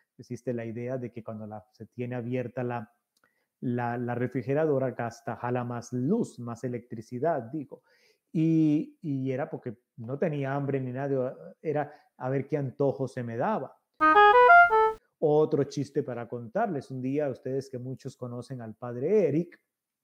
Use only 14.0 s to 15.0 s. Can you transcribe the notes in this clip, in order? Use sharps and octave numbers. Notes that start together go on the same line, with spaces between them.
D#4
G#4
B4
F5
A4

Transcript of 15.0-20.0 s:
Otro chiste para contarles. Un día, ustedes que muchos conocen al padre Eric,